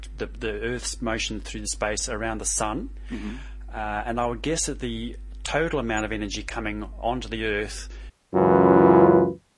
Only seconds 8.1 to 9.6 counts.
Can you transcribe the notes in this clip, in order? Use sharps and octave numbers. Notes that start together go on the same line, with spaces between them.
C#2 F#2 E3 E4 F4 B4